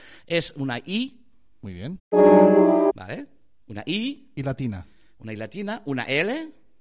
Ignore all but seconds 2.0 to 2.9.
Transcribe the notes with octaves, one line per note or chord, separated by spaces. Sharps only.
F#3 G3 D4 D#4 G#4
D#4 E4 G4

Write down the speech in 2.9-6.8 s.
¿vale? Una I, Y latina. una I latina, una L,